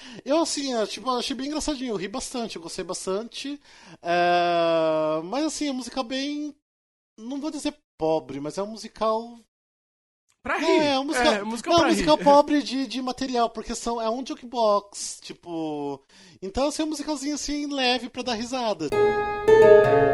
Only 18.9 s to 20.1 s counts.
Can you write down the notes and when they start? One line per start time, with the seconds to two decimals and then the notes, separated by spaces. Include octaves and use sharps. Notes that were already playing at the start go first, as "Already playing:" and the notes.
18.92 G#4
19.48 A4
19.62 G#3
19.84 C#3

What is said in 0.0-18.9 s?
Eu, assim, é, tipo, achei bem engraçadinho, eu ri bastante, eu gostei bastante. É, mas, assim, é um musical bem não vou dizer pobre, mas é um musical. Pra rir. É, é um musical, é, musical, não, musical pobre de, de material, porque são, é um jukebox, tipo. Então, assim, é um musicalzinho assim, leve pra dar risada.